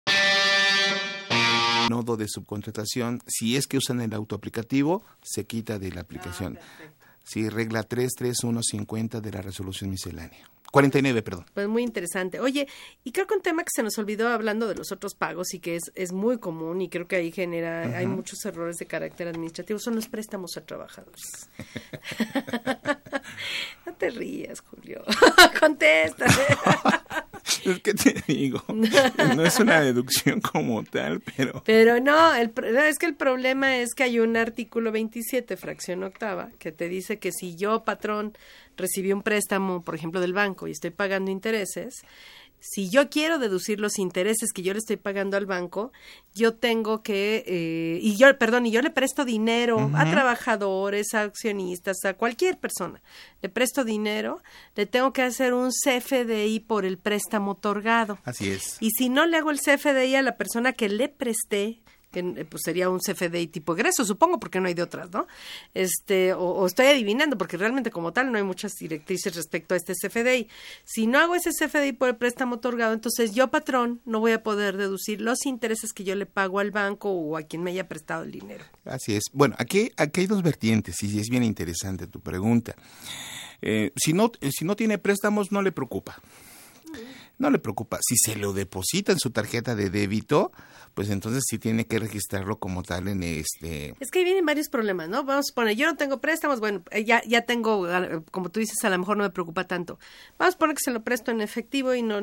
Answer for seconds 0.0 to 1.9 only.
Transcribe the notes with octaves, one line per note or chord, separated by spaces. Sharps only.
G3
A#2